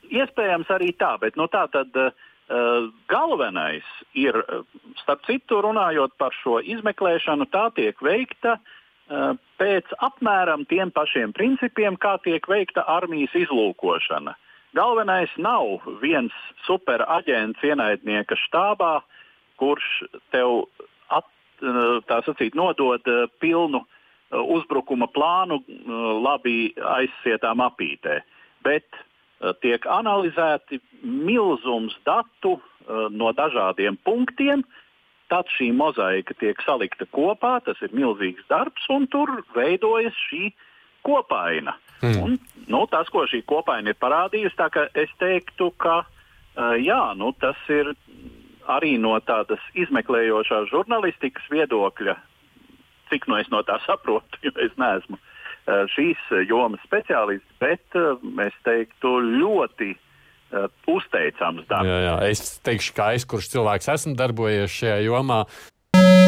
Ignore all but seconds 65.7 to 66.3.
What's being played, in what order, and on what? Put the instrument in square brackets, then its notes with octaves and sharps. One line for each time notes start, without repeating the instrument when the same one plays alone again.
[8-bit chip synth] F#3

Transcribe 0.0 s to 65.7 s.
iespējams arī tā, bet nu, tā tad. Uh, galvenais ir, starp citu, runājot par šo izmeklēšanu, tā tiek veikta uh, pēc apmēram tiem pašiem principiem, kā tiek veikta armijas izlūkošana. Galvenais nav viens superaģents ienaidnieka štābā, kurš tev at, sacīt, nodod eh, pilnu eh, uzbrukuma plānu eh, labi aizsietām apītē. Bet tiek analizēti milzums datu no dažādiem punktiem, tad šī mozaika tiek salikta kopā, tas ir milzīgs darbs, un tur veidojas šī kopaina. Mm. Un, nu, tas, ko šī kopaina ir parādījusi, es teiktu, ka uh, jā, nu, tas ir arī no tādas izmeklējošās žurnālistikas viedokļa, cik no es no tā saprotu, jo es neesmu uh, šīs jomas speciālists, bet uh, es teiktu ļoti uzteicams darbs. Jā, jā. Es teikšu, ka es, kurš cilvēks esmu darbojies šajā jomā,